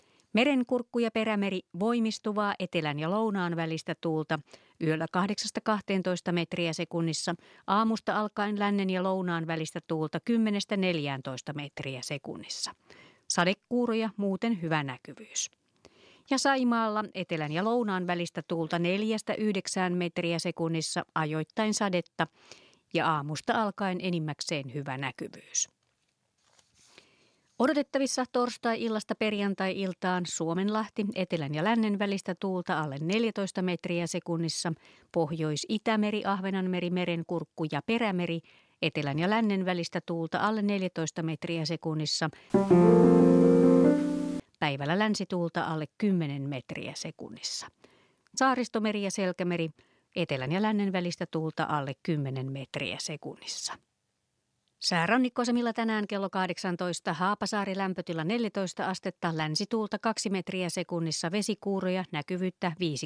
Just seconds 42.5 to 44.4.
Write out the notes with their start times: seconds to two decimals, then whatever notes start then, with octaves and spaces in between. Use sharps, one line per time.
42.54 G3
42.70 F3
42.81 A3
42.87 A#3
43.03 C4
43.20 C4
43.42 A#3
43.63 C4
43.84 D4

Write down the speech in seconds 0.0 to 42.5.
Merenkurkku ja perämeri voimistuvaa etelän ja lounaan välistä tuulta yöllä 8-12 metriä sekunnissa, aamusta alkaen lännen ja lounaan välistä tuulta 10-14 metriä sekunnissa. Sadekuuroja muuten hyvä näkyvyys. Ja Saimaalla etelän ja lounaan välistä tuulta 4-9 metriä sekunnissa, ajoittain sadetta ja aamusta alkaen enimmäkseen hyvä näkyvyys. Odotettavissa torstai-illasta perjantai-iltaan Suomenlahti, etelän ja lännen välistä tuulta alle 14 metriä sekunnissa, Pohjois-Itämeri, Ahvenanmeri, Merenkurkku ja Perämeri, etelän ja lännen välistä tuulta alle 14 metriä sekunnissa,